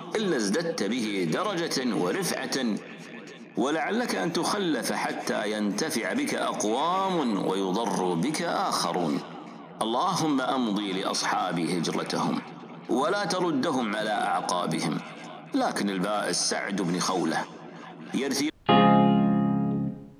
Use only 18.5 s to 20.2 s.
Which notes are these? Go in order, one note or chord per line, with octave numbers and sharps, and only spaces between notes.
C#2 C#3 F3 G#3 C4 F4 G#4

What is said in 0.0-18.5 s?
إلا ازددت به درجة ورفعة. ولعلك أن تخلف حتى ينتفع بك أقوام ويضر بك آخرون. اللهم أمضي لأصحابي هجرتهم ولا تردهم على أعقابهم. لكن البائس سعد بن خولة يرثي